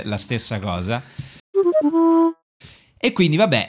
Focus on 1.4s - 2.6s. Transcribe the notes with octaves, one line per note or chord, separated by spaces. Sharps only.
G4
F4
D#5
D4
E4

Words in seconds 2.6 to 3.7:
E quindi vabbè...